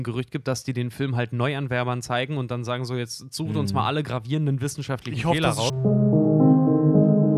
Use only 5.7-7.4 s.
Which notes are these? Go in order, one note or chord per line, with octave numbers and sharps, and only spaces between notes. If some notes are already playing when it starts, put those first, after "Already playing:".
Already playing: C3
G#3
B2 D#3
C#3 C4
D3 D#3
G#3
D#3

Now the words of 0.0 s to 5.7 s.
Gerücht gibt, dass die den Film halt Neuanwerbern zeigen und dann sagen so, jetzt sucht uns mal alle gravierenden wissenschaftlichen ich hoffe, Fehler dass es raus.